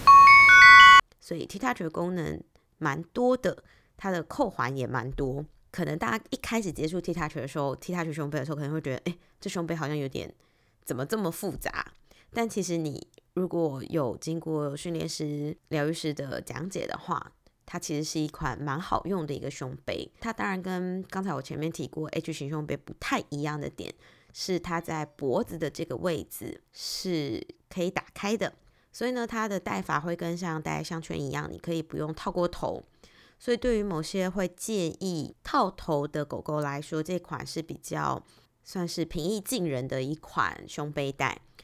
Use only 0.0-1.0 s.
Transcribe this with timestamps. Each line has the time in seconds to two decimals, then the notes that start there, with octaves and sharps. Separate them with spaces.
0.07 C#6
0.27 C#7
0.49 F#6
0.62 B6
0.80 F#7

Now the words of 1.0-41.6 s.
所以 T touch 的功能 蛮多的，它的扣环也蛮多。可能大家一开始接触 T touch 的时候，T touch 胸背的时候，可能会觉得，哎，这胸背好像有点 怎么这么复杂？但其实你如果有经过训练师、疗愈师的讲解的话，它其实是一款蛮好用的一个胸背。它当然跟刚才我前面提过 H 型胸背不太一样的点，是它在脖子的这个位置是可以打开的，所以呢，它的戴法会跟像戴项圈一样，你可以不用套过头。所以，对于某些会介意套头的狗狗来说，这款是比较算是平易近人的一款胸背带。